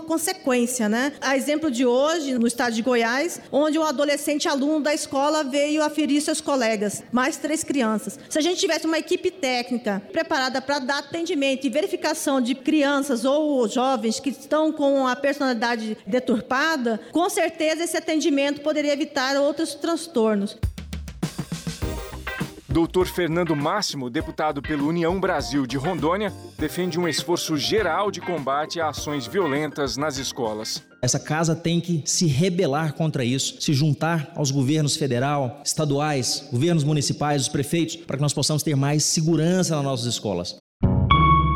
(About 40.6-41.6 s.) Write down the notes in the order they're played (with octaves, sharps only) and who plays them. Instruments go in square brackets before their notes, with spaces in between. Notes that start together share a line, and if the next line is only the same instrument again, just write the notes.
[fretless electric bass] C#2 F#2 B2
[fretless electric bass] C#2 D#3 E3 [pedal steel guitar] C#6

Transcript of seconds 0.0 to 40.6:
consequência. Né? A exemplo de hoje, no estado de Goiás, onde um adolescente aluno da escola veio aferir seus colegas, mais três crianças. Se a gente tivesse uma equipe técnica preparada para dar atendimento e verificação de crianças ou jovens que estão com a personalidade deturpada, com certeza esse atendimento poderia evitar outros transtornos. Doutor Fernando Máximo, deputado pelo União Brasil de Rondônia, defende um esforço geral de combate a ações violentas nas escolas. Essa casa tem que se rebelar contra isso, se juntar aos governos federal, estaduais, governos municipais, os prefeitos, para que nós possamos ter mais segurança nas nossas escolas.